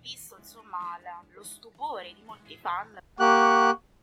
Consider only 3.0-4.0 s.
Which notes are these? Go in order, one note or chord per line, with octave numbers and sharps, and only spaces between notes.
A#3 G4 F#5 C#6 F#6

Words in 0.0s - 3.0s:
visto insomma lo stupore di molti fan